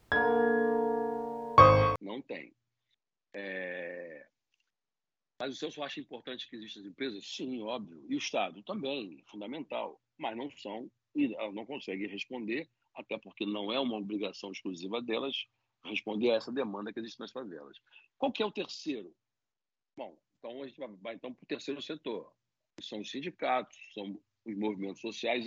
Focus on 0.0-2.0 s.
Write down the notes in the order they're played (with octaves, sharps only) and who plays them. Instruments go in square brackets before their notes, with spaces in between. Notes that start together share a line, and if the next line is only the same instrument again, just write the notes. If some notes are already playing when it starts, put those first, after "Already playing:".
[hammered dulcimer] D3 A#3 [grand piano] G#6
[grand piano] G#1 C5 D#6 [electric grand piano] C#6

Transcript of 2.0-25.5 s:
não tem. É... Mas o senhor acha importante que existam as empresas? Sim, óbvio. E o Estado também, fundamental. Mas não são, e não consegue responder, até porque não é uma obrigação exclusiva delas, responder a essa demanda que existe nas favelas. Qual que é o terceiro? Bom, então a gente vai então para o terceiro setor, são os sindicatos, são os movimentos sociais